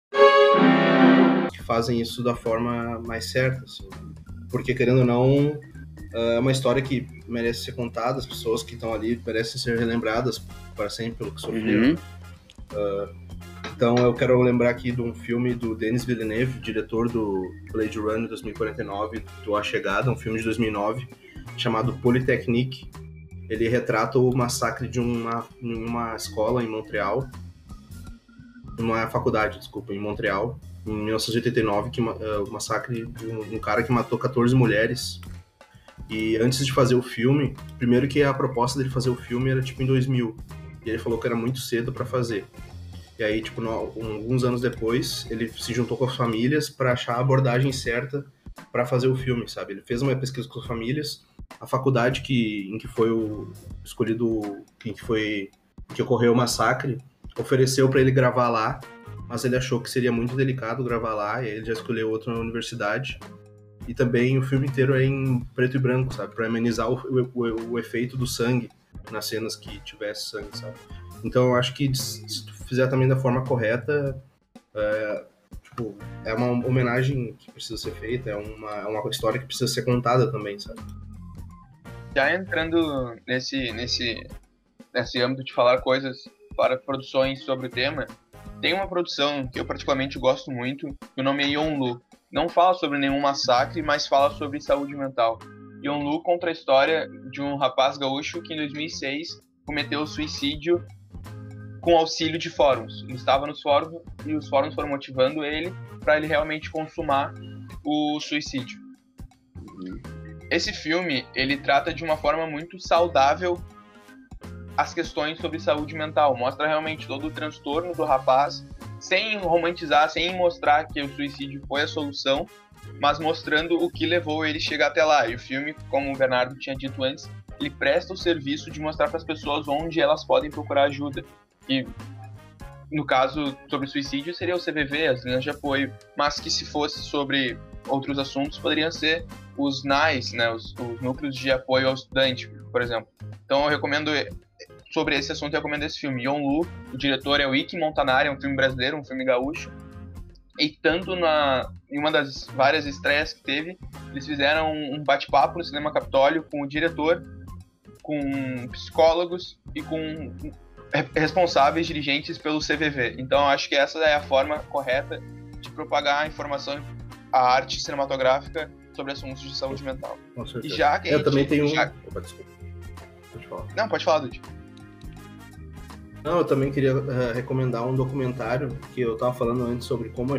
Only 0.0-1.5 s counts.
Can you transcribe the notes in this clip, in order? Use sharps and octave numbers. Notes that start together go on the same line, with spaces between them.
G#4 C#5
E3 F3 G3 C4 C#4